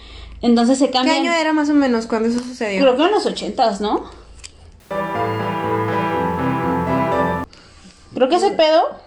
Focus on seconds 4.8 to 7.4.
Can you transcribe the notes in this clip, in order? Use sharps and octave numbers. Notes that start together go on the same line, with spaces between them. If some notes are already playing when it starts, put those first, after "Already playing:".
E3 G3 D5
A2 F5
E3 G3
A2
E3 G3
F2
C3 E3 G3
F2
C3 E3 G3 E5
F2 D5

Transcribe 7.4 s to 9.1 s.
Creo que ese pedo